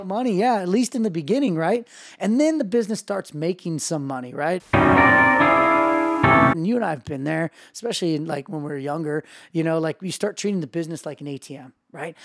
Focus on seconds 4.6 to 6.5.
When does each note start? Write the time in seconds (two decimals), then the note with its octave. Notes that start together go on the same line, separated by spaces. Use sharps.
4.74 F#2 A#2 D#3 G3 C#4 D#4
4.96 C4 D4 A#4 D5
5.40 D4 E4 G#4 F5
6.24 C3 E3 A3 C#4 G4 A4